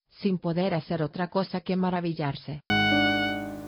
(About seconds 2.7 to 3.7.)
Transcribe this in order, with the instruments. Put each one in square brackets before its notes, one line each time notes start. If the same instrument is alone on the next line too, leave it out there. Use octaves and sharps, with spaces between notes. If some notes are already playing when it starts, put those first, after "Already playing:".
Already playing: [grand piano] G#1 G#2 [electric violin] F#5
[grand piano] D4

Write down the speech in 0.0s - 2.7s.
sin poder hacer otra cosa que maravillarse.